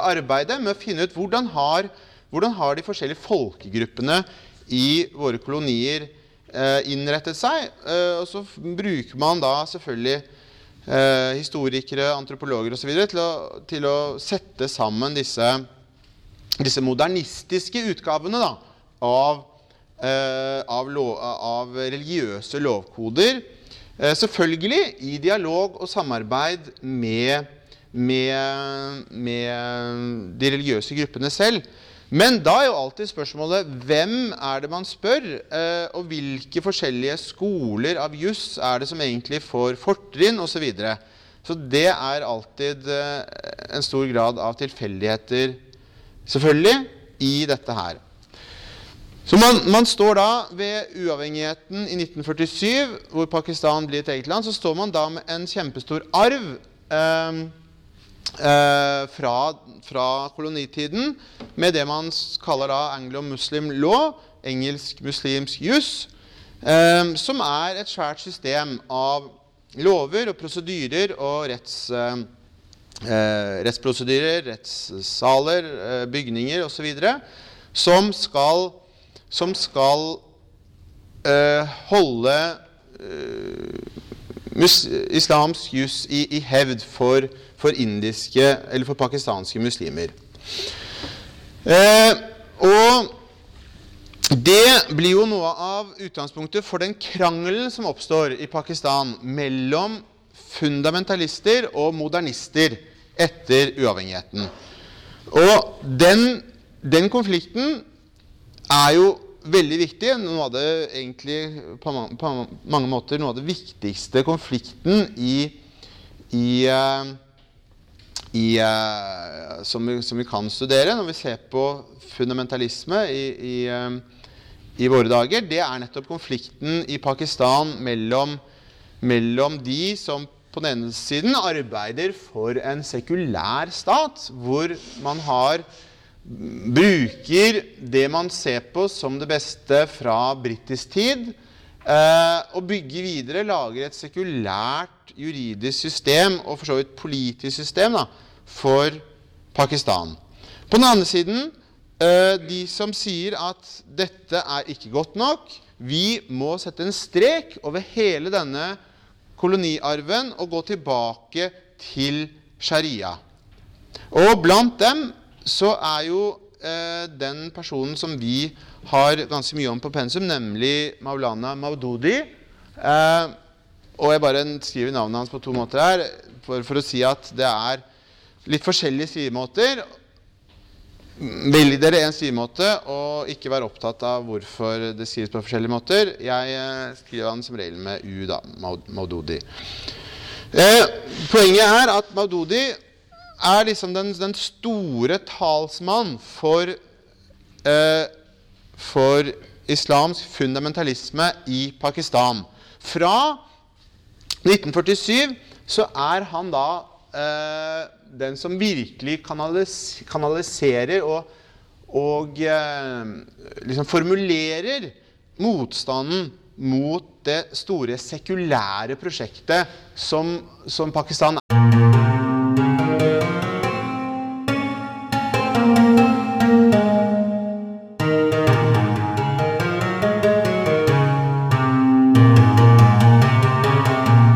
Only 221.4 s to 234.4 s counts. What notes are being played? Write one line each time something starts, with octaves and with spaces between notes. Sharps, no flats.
A#2
A#2
C3
C#3
D#3
D#3
F3
F#3
C4
C#4
C#4
C4
A#3
A#3
C4
A#3
G#3
D#3
D#3
C3
A#2
G#2
G#2
C#3
D#3
F3
F#3
G#3
G#3
F#3
D#3
C#3
C3
A#2
G#2
A#2
G#2
A#2
C3
C3
C#3
C3
A#2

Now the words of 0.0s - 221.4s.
arbeidet med å finne ut hvordan har, hvordan har de forskjellige folkegruppene i våre kolonier eh, innrettet seg. Eh, og så bruker man da selvfølgelig eh, historikere, antropologer osv. Til, å, til å sette sammen disse, disse modernistiske utgavene da, av, eh, av, lov, av, religiøse lovkoder. Eh, selvfølgelig i dialog og samarbeid med, med, med de religiøse gruppene selv. Men da er jo alltid spørsmålet hvem er det man spør, eh, og hvilke forskjellige skoler av juss er det som egentlig får fortrinn, osv. Så, videre. så det er alltid eh, en stor grad av tilfeldigheter, selvfølgelig, i dette her. Så man, man, står da ved uavhengigheten i 1947, hvor Pakistan blir et eget land, så står man da med en kjempestor arv. Eh, eh, fra, fra, kolonitiden med det man kaller da anglo-muslim law, engelsk-muslimsk juss, eh, som er et svært system av lover og prosedyrer og retts, eh, eh rettsprosedyrer, rettssaler, eh, bygninger osv. som skal, som skal eh, holde islamsk jus i, i hevd for for indiske eller for pakistanske muslimer. Eh, og det blir jo noe av utgangspunktet for den krangelen som oppstår i Pakistan mellom fundamentalister og modernister etter uavhengigheten. Og den, den konflikten er jo veldig viktig. Noe av det egentlig på, på mange måter noe av det viktigste konflikten i, i uh, i, uh, som, vi, som, vi, kan studere når vi ser på fundamentalisme i, uh, i, våre dager, det er nettopp konflikten i Pakistan mellom, mellom de som på den ene siden arbeider for en sekulær stat, hvor man har bruker det man ser på som det beste fra britisk tid, eh, og bygger videre, lager et sekulært juridisk system, og for så vidt politisk system, da, for Pakistan. På den andre siden eh, de som sier at dette er ikke godt nok. Vi må sette en strek over hele denne koloniarven og gå tilbake til sharia. Og blant dem så er jo eh, den personen som vi har ganske mye om på pensum, nemlig Maulana Maududi. Eh, og jeg bare skriver navnet hans på to måter her for, for å si at det er litt forskjellige skrivemåter. Velg dere en skrivemåte, og ikke vær opptatt av hvorfor det skrives på forskjellige måter. Jeg eh, skriver han som regel med U, da. Maud- Maududi. Eh, poenget er at Maududi er liksom den, den store talsmann for, eh, for islamsk fundamentalisme i Pakistan. Fra 1947 så er han da eh, den som virkelig kanalis kanaliserer og, og eh, liksom formulerer motstanden mot det store sekulære prosjektet som, som Pakistan